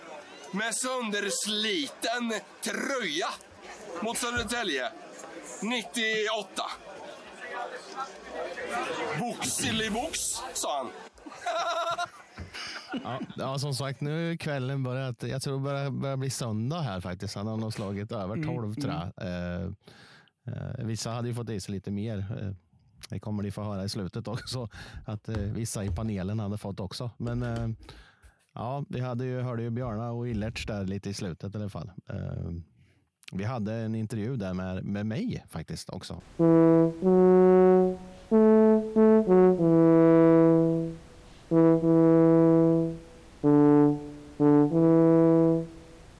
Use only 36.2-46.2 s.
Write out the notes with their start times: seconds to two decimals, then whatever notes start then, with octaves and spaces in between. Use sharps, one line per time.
36.40 E3
37.04 F#3
38.32 A3
38.96 A3
39.28 F#3
39.60 E3
41.52 E3
41.84 E3
43.44 D3
44.40 D3
44.72 E3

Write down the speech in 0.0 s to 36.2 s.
Med söndersliten tröja mot Södertälje. 98. Boxillybox, sa han. Ja, ja, som sagt, nu är kvällen börjat. Jag tror det börjar, börjar bli söndag här faktiskt. Han har nog slagit över Mm, 12 tror jag. Eh, eh, vissa hade ju fått i sig lite mer. Eh, det kommer ni få höra i slutet också. Att eh, vissa i panelen hade fått också. Men eh, ja, vi hade ju, hörde ju Björna och Illerts där lite i slutet i alla fall. Vi hade en intervju där med, med mig faktiskt också.